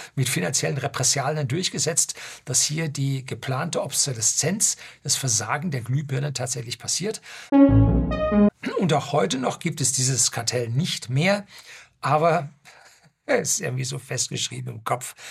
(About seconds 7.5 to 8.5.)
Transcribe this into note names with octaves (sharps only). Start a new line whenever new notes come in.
C#4
A1
B1
D#5
G#3